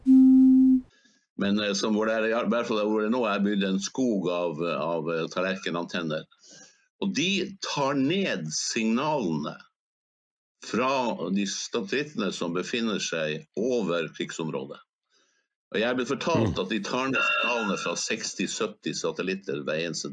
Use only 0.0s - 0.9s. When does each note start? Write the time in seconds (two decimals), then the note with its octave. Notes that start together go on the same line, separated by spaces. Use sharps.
0.06 C4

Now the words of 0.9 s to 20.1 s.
Men eh, som hvor det, er, i hvert fall hvor det nå er bygd en skog av, av eh, tallerkenantenner. Og de tar ned signalene fra de satellittene som befinner seg over krigsområdet. Og Jeg er blitt fortalt at de tar ned signalene fra 60-70 satellitter hver eneste